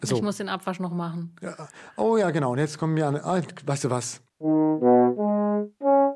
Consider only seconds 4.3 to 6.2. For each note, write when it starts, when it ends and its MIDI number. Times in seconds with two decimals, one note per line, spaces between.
4.42 4.73 51
4.79 5.06 47
5.18 5.57 56
5.82 6.05 61